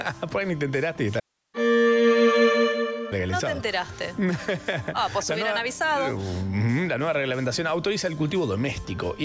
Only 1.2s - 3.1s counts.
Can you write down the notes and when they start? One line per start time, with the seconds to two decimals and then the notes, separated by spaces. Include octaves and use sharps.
1.56 A#3 D5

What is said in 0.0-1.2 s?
ahí ni te enteraste y está